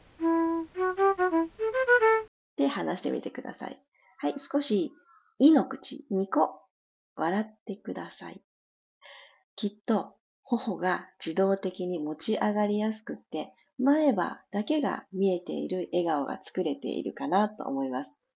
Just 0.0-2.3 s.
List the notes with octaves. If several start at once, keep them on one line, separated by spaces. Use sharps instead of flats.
E4
F#4
G4
F#4
E4
A4
C5
B4
A4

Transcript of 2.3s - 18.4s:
で、話してみてください。はい、少し、いの口、2個、笑ってください。きっと、頬が自動的に持ち上がりやすくって、前歯だけが見えている笑顔が作れているかなと思います。